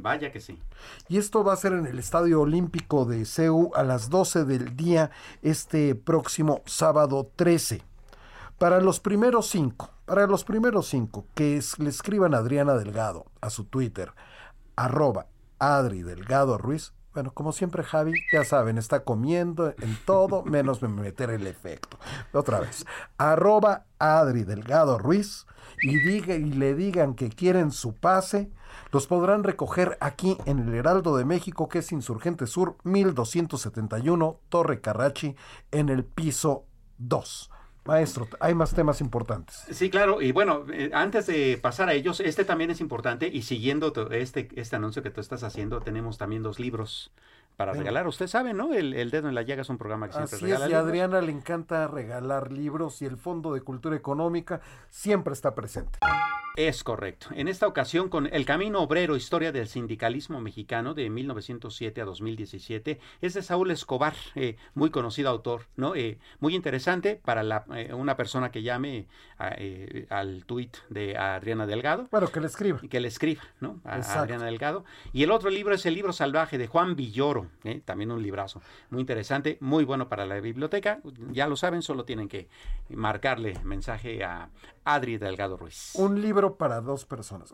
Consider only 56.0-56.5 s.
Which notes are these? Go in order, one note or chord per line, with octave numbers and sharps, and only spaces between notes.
G#5 D6 F6 C7